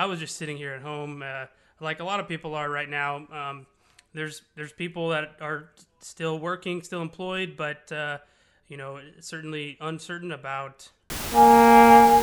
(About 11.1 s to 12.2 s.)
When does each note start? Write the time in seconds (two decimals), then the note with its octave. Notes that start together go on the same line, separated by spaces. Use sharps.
11.35 A#3 G#5